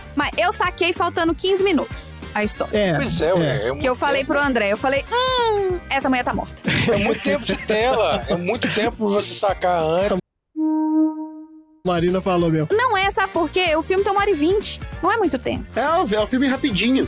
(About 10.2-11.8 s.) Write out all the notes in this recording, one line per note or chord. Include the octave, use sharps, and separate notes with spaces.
D#4